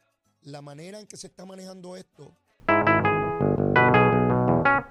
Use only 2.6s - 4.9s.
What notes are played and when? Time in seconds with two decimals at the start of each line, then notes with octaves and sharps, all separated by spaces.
2.69 G#2 E4
2.87 G#1 E4
3.04 E3 G#4
3.22 E3
3.41 G1
3.58 G1
3.76 B2 B4
3.94 B1 G#4
4.13 B1
4.30 B2
4.48 E2
4.65 C#4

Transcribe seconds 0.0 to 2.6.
la manera en que se está manejando esto